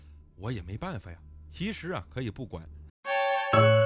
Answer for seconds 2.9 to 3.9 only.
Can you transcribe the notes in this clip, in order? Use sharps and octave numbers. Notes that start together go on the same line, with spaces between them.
C#5 G5 A5
A2 C#5 E6 F#6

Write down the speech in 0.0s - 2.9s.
：“我也没办法呀。其实啊，可以不管，